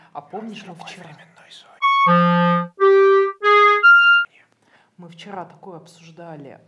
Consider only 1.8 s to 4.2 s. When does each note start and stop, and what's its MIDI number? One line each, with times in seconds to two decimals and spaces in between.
1.82 2.07 85
2.07 2.58 53
2.81 3.24 67
3.43 3.75 68
3.83 4.17 89